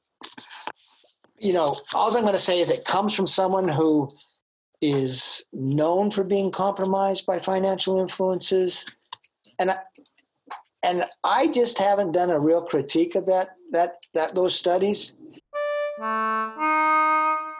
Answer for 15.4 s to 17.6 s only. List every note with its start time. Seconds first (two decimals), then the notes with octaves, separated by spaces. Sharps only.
15.54 D5
16.00 A3
16.59 D#4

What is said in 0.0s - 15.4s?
You know all i'm going to say is it comes from someone who is known for being compromised by financial influences. And I, and I just haven't done a real critique of that that that those studies,